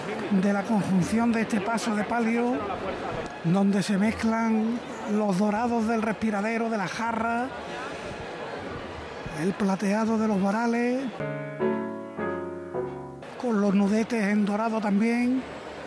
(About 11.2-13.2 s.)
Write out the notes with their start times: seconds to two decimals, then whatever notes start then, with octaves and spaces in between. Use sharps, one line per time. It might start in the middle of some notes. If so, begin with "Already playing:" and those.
Already playing: D3 G#3 C#4
11.60 A2 F#3 A3 C#4
12.17 F#2 F3 G#3 C#4 G#4
12.74 C#2 C#3 F#3 B3